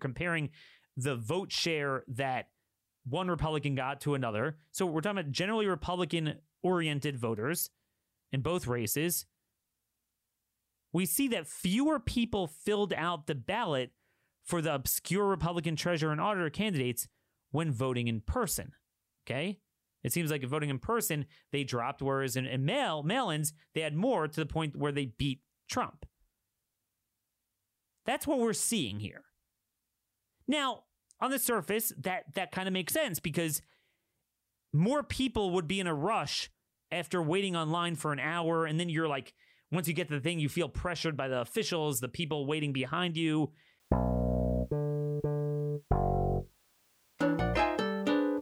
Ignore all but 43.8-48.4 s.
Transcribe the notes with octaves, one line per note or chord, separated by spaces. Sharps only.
B1
D3
D3
F#1
E3 D4 C#5
A#1 D5 F#5
D#4 F4 C5 D#5 E5 G#5
G3 A4
D4 G#4 B4 C5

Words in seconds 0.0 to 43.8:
comparing the vote share that one Republican got to another. So we're talking about generally Republican oriented voters in both races we see that fewer people filled out the ballot for the obscure Republican treasurer and auditor candidates when voting in person. Okay? It seems like voting in person, they dropped, whereas in, in mail, mail-ins, they had more to the point where they beat Trump. That's what we're seeing here. Now, on the surface, that that kind of makes sense because more people would be in a rush after waiting online for an hour, and then you're like once you get to the thing, you feel pressured by the officials, the people waiting behind you.